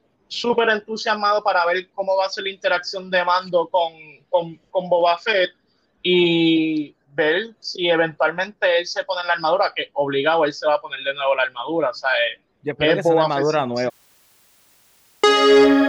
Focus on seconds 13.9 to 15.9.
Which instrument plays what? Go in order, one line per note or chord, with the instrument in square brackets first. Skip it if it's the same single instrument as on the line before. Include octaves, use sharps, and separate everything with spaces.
[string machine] C#4 D#5 G#6 [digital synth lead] G#4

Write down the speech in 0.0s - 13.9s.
súper entusiasmado para ver cómo va a ser la interacción de mando con, con, con Boba Fett y ver si eventualmente él se pone la armadura, que obligado él se va a poner de nuevo la armadura. O sea, eh, Yo espero que sea una armadura sin- nueva.